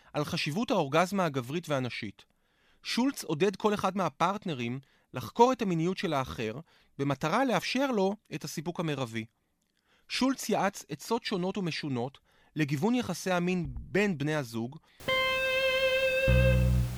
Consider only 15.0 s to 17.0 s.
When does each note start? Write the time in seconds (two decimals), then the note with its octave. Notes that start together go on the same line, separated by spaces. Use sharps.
15.09 C5
16.28 B1